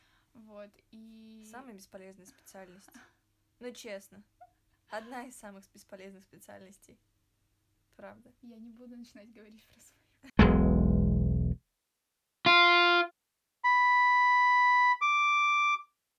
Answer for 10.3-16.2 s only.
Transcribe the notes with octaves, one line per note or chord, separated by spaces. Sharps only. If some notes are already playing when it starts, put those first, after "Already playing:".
E1 B1 G#3
F4
B5
D6